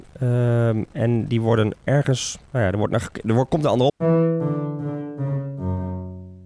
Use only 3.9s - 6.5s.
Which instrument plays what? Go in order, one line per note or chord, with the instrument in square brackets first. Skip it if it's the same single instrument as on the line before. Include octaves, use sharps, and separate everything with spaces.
[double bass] E3
D3
D3
C#3
F#2